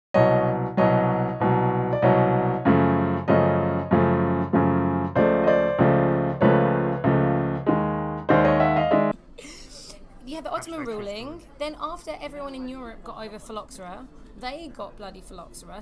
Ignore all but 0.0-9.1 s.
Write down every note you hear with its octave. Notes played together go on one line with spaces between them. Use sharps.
C2 B2 F#3 C#5 D#5
C2 B2 F#3 C#5 D#5
C2 B2 F#3
D5
C2 B2 F#3 C#5 D#5
F#2 C#3 F3 A3
F#2 C#3 F3 A3 C#5 D#5
F#2 C#3 F3 A3
F#2 C#3 F3 A3
C#2 C#3 F3 A3 C5 D5
D#5
C5 D5
C#2 C#3 F3 A3
C#2 C#3 F3 A3 B4 C#5
C#2 C#3 F3 A3
D#2 D#3 G#3
D#2 D#3 G#3 C5 D5
C#5 D#5
E5 F#5
D#5 F5
D#3 G#3 D5 E5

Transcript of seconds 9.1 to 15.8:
you had the Ottoman ruling. Then, after everyone in Europe got over phylloxera, they got bloody phylloxera.